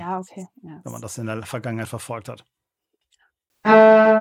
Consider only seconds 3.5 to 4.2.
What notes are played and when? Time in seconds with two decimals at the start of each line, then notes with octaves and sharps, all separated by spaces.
3.66 A3